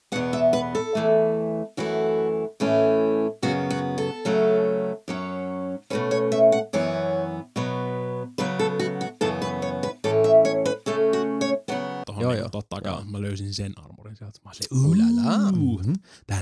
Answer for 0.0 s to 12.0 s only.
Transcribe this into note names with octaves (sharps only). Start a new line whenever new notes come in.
E2 B2 B3 F#5
E5
B4
A4
E2 E3 A3
F#2 E3 A3 F#4
A2 E3 A3 C#4
F#2 C#3 F#3 B3 F#4
F#4
A4
C#3 F#3 A3 C#4
F#2 F#3 C#4
B2 A3 C#4 B4
C#5
E5
F#5
F#2 E3 B3 C#5
B2 F#3 B3
C#3 F#3 B3 B4
A4
F#4
F#4
F#2 C#3 E3 B3 A4
B4
C#5
B4
A2 E3 C#4 A4
E5
C#5
B4
C#3 A3 C#4 A4
F#4
C#5
C#3 F#3 B3 F#5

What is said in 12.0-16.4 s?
tohon joo, niinku, joo. totta joo. kai. Mä löysin sen armorin sieltä. Mä olin Mhm. tää